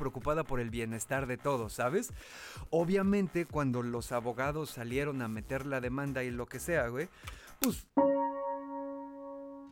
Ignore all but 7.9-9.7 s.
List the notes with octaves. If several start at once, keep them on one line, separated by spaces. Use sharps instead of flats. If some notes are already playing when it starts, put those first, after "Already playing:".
C#4 C#5 A#5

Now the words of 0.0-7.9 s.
preocupada por el bienestar de todos, ¿sabes? Obviamente, cuando los abogados salieron a meter la demanda y lo que sea, güey, pues